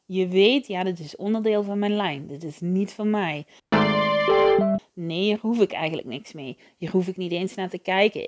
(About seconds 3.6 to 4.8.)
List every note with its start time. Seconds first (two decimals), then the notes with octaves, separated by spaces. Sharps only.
3.72 G#1 G#2 A3 D5 C6
4.28 G4 A4 G5
4.58 G3 E5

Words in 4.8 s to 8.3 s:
Nee, hier hoef ik eigenlijk niks mee. Hier hoef ik niet eens naar te kijken.